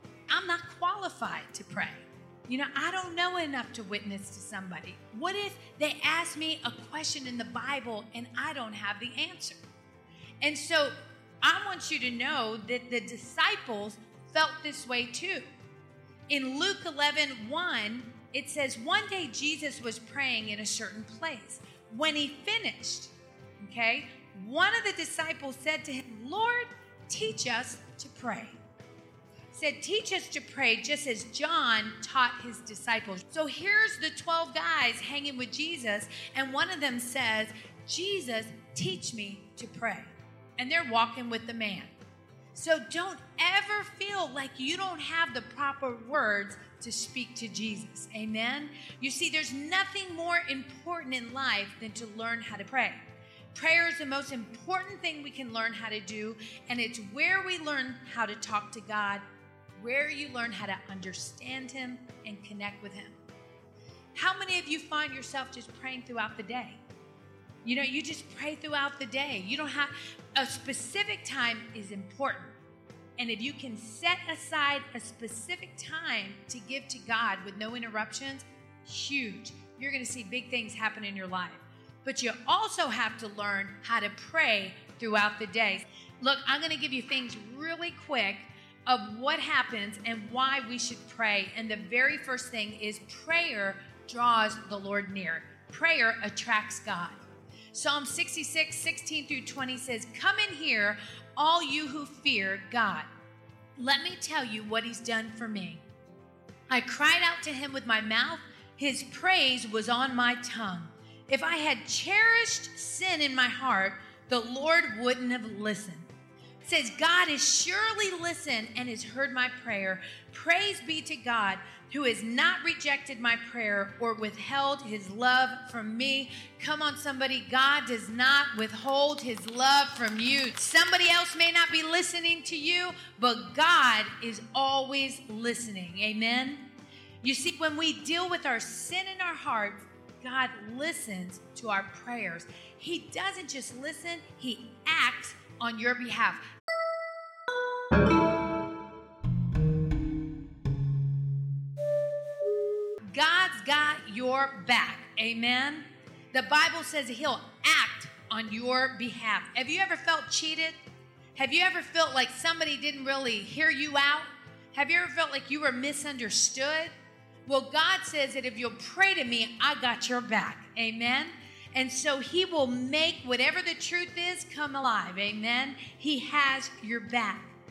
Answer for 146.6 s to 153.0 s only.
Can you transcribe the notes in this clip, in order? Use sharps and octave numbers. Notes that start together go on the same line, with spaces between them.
E5
B4
D2 A2 C#3 F3 G3 G#3
E4 A4
B2 F3
F2 D#3
C#4 D#4
C#3
D5
D5
G#4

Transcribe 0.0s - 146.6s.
I'm not qualified to pray. You know, I don't know enough to witness to somebody. What if they ask me a question in the Bible and I don't have the answer? And so I want you to know that the disciples felt this way too. In Luke 11 1, it says, One day Jesus was praying in a certain place. When he finished, okay, one of the disciples said to him, Lord, teach us to pray. Said, teach us to pray just as John taught his disciples. So here's the 12 guys hanging with Jesus, and one of them says, Jesus, teach me to pray. And they're walking with the man. So don't ever feel like you don't have the proper words to speak to Jesus. Amen. You see, there's nothing more important in life than to learn how to pray. Prayer is the most important thing we can learn how to do, and it's where we learn how to talk to God where you learn how to understand Him and connect with Him. How many of you find yourself just praying throughout the day? You know, you just pray throughout the day. You don't have a specific time is important. And if you can set aside a specific time to give to God with no interruptions, huge. You're going to see big things happen in your life. But you also have to learn how to pray throughout the day. Look, I'm going to give you things really quick of what happens and why we should pray. And the very first thing is prayer draws the Lord near. Prayer attracts God. Psalm 66, 16 through 20 says, Come in here, all you who fear God. Let me tell you what he's done for me. I cried out to him with my mouth, his praise was on my tongue. If I had cherished sin in my heart, the Lord wouldn't have listened says, God has surely listened and has heard my prayer. Praise be to God who has not rejected my prayer or withheld his love from me. Come on, somebody. God does not withhold his love from you. Somebody else may not be listening to you, but God is always listening. Amen. You see, when we deal with our sin in our heart, God listens to our prayers. He doesn't just listen, He acts on your behalf.